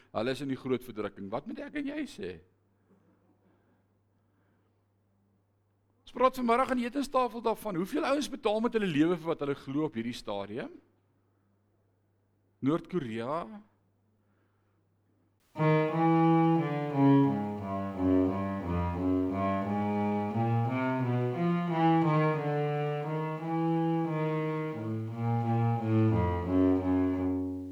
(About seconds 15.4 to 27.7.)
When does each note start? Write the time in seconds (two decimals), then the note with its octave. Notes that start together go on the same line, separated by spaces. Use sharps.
15.57 D#3
15.92 E3
16.59 D3
16.93 C#3
17.28 G#2
17.61 G2
17.96 F#2
18.29 G2
18.64 F2
18.97 F#2
19.31 G2
19.66 G#2
20.34 A#2
20.68 C3
21.03 B2
21.35 F3
21.70 E3
22.05 D#3
22.39 D3
23.06 D#3
23.41 E3
24.08 D#3
24.76 A2
25.11 A#2
25.45 A#2
25.79 A2
26.13 F2
26.46 F#2
26.80 F#2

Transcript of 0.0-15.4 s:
hulle is in die groot verdrukking. Wat moet ek en jy sê? Praat vanmôre aan die etenstafel daarvan, hoeveel ouens betaal met hulle lewe vir wat hulle glo op hierdie stadium? Noord-Korea?